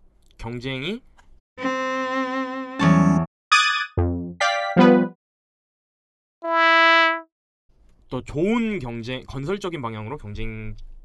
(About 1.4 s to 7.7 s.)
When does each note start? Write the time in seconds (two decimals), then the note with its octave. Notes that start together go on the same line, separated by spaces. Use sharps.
1.59 C4
2.79 E2 F#3 G3 C#4 C#5 A5
3.52 D6 D#6 F#6 G#6 A6 D#7
3.97 F2
4.40 D5 F5 G5 B6
4.76 F3 G3 B3 B4
6.45 E4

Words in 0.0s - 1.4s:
경쟁이